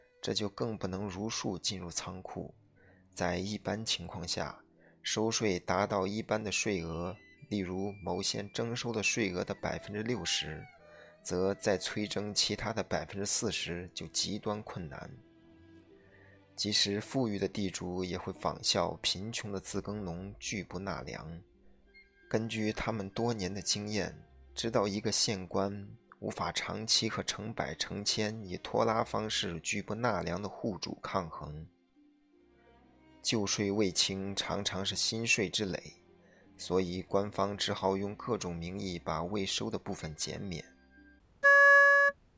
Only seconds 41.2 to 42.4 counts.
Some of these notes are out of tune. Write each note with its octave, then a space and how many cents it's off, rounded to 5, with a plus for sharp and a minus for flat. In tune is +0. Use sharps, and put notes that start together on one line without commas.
C#5 +30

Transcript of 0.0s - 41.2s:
这就更不能如数进入仓库。在一般情况下。收税达到一般的税额，例如某县征收的税额的百分之六十，则再催征其他的百分之四十就极端困难。即使富裕的地主也会仿效贫穷的自耕农拒不纳粮。根据他们多年的经验，知道一个县官无法长期和成百成千以拖拉方式拒不纳粮的户主抗衡。旧税未清，常常是新税之累，所以官方只好用各种名义把未收的部分减免，